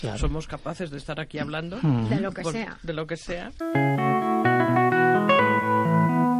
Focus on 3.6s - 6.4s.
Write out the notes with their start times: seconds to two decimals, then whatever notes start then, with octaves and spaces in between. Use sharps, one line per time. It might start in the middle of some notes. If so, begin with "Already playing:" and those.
Already playing: E4
3.75 C#3 G#4
3.98 A3 F#4
4.22 E4
4.44 B2 F#4
4.60 E4
4.68 B2
4.76 F#4
4.92 E3 F#4
5.15 G#3
5.29 C#5
5.39 A2 B4
5.62 A2
5.85 E3
6.09 B3